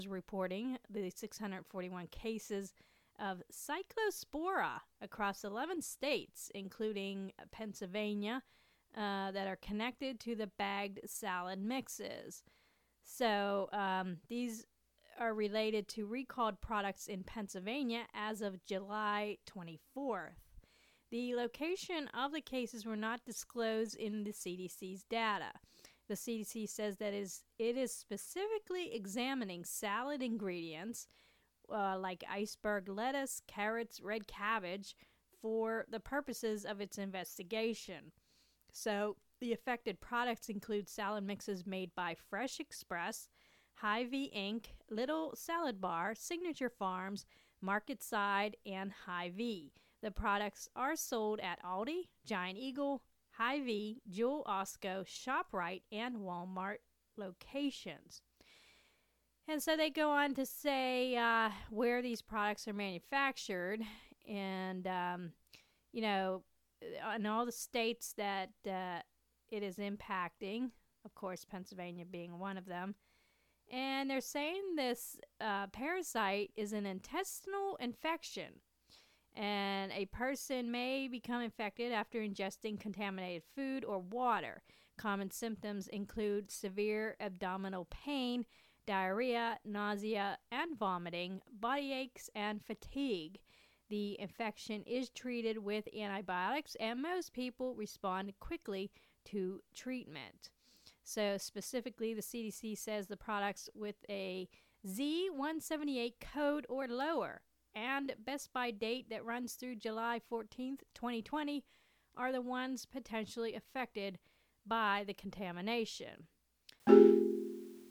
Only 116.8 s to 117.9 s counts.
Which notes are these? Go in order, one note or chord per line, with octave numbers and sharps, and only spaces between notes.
A3 C4 F4 G4 G#4